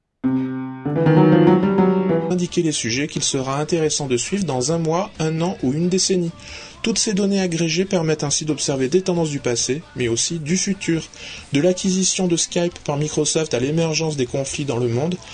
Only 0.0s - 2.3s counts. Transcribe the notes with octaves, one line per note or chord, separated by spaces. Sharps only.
C3
D3
E3
D#3
F#3
F3
F#3
G3
F#3
E3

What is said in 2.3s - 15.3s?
indiquer les sujets qu'il sera intéressant de suivre dans un mois, un an ou une décennie. Toutes ces données agrégées permettent ainsi d'observer des tendances du passé, mais aussi du futur. De l'acquisition de Skype par Microsoft à l'émergence des conflits dans le monde,